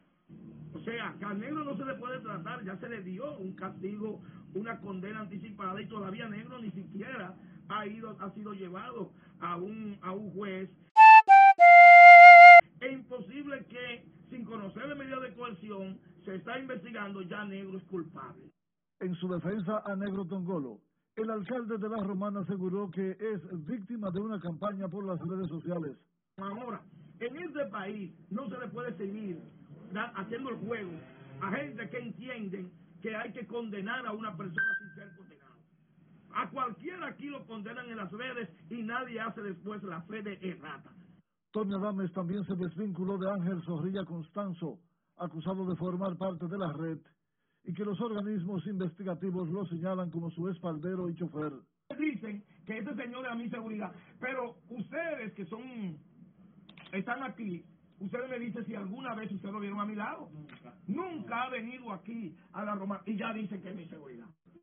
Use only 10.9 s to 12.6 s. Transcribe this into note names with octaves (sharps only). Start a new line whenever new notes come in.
A5
G5
F5